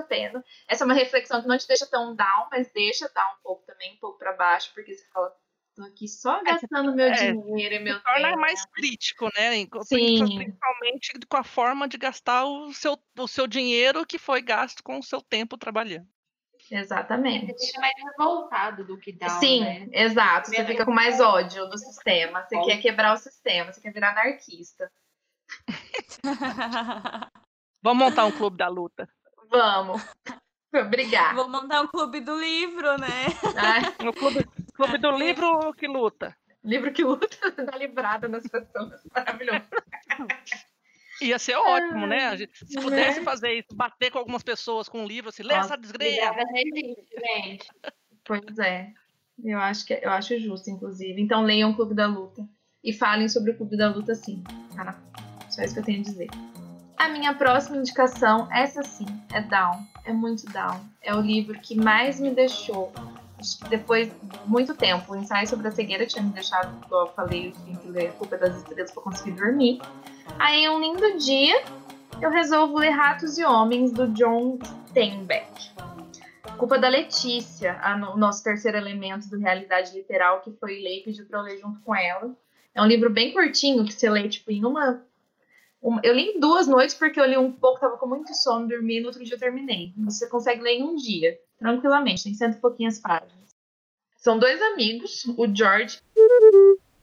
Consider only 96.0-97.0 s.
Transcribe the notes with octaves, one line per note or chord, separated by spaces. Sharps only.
A4
B4
A4
G4